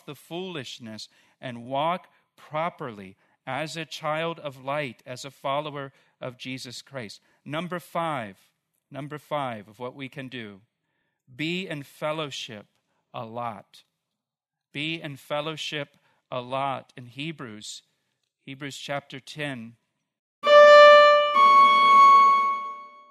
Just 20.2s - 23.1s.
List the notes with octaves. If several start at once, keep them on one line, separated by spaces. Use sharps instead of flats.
D5
C#6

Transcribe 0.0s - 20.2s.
the foolishness and walk properly as a child of light, as a follower of Jesus Christ. Number five, number five of what we can do be in fellowship a lot be in fellowship a lot. In Hebrews, Hebrews chapter 10,